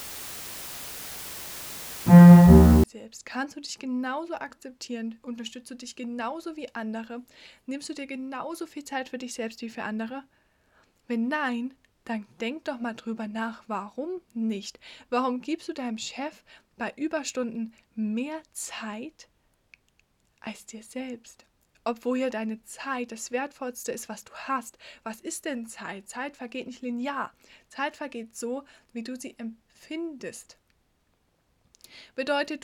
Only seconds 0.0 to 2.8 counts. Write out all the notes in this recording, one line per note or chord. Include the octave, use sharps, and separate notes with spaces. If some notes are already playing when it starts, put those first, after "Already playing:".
F3
D#2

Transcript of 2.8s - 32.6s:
selbst? Kannst du dich genauso akzeptieren? Unterstützt du dich genauso wie andere? Nimmst du dir genauso viel Zeit für dich selbst wie für andere? Wenn nein, dann denk doch mal drüber nach, warum nicht? Warum gibst du deinem Chef bei Überstunden mehr Zeit als dir selbst? Obwohl ja deine Zeit das Wertvollste ist, was du hast. Was ist denn Zeit? Zeit vergeht nicht linear. Zeit vergeht so, wie du sie empfindest. Bedeutet,